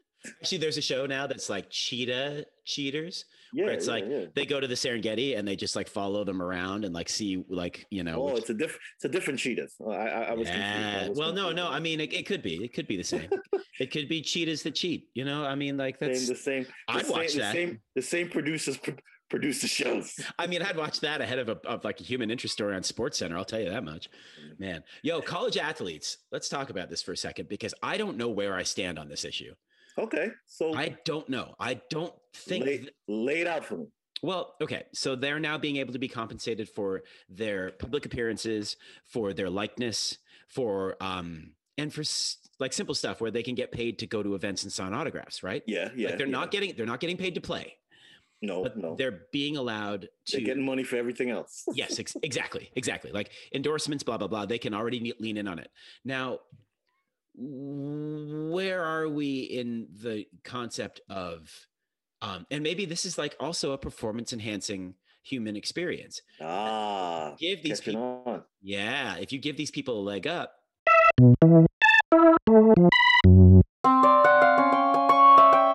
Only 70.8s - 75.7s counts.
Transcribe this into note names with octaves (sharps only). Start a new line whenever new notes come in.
E5
B2
E3
A5
E4
A3
F3
B5
F#2
C4
D5
F#5
F5
C#4
G5
G#5
C#6
E5
G5